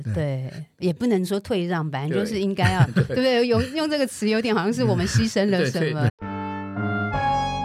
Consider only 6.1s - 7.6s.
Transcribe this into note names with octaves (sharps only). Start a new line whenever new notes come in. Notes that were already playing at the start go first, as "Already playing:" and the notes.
G2 A4
G#2 F5
F#1 C4 C#5 G#5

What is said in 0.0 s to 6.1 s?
对，对 也不能说退让，反正就是应该要，对 不对，用用这个词有点好像是我们牺牲了什么。